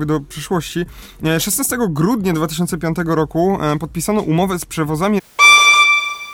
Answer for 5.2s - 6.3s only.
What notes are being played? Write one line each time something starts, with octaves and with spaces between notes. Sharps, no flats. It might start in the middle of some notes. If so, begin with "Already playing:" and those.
D6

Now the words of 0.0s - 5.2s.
do przyszłości. 16 e, grudnia 2005 roku e, podpisano umowę z przewozami